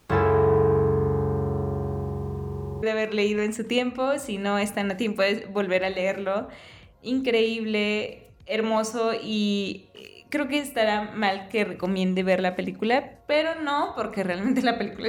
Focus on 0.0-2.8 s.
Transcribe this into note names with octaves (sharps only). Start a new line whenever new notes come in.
C#2 F#2 E4 A4 E5 G#5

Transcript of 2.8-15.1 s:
de haber leído en su tiempo, si no están a tiempo de volver a leerlo. Increíble, hermoso y creo que estará mal que recomiende ver la película, pero no, porque realmente la película